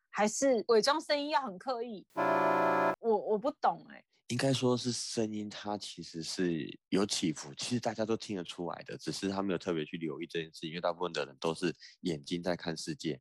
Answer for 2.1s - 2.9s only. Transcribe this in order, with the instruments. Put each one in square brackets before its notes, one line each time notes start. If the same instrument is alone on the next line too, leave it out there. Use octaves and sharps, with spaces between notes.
[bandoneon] C3 F#3 D4 E4 F4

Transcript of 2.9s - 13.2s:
我我不懂哎、欸。应该说是声音，它其实是有起伏，其实大家都听得出来的，只是他没有特别去留意这件事，因为大部分的人都是眼睛在看世界。